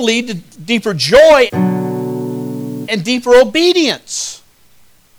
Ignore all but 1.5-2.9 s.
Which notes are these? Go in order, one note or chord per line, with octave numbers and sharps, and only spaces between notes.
B2 D3 F3 F#3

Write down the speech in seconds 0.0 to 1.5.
lead to deeper joy